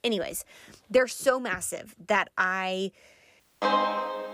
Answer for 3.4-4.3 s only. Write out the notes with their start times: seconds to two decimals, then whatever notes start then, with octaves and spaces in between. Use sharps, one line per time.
3.62 G#3 C4 D#4 C5